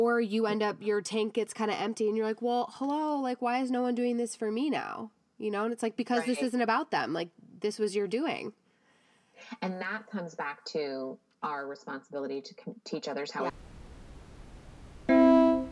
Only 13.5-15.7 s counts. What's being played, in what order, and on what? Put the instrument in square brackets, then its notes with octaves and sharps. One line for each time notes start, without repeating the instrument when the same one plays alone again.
[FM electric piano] C4 [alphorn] E4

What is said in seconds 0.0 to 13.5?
or you end up your tank gets kind of empty, and you're like, well, hello, like why is no one doing this for me now? You know, and it's like because right. this isn't about them. Like this was your doing. And that comes back to our responsibility to teach others how yes.